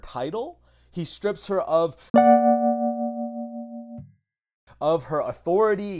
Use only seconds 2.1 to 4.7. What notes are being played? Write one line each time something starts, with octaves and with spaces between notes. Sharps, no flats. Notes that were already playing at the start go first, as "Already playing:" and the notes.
A#3 D5 F#5